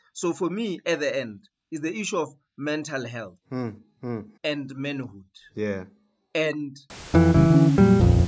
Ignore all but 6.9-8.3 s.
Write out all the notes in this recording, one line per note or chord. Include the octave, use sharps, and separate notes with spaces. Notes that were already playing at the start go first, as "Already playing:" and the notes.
F2 E3
F#1 C#3 E3 G3
D3 C#4
F2 A#2 F#3 G3
D#1 A#1 F2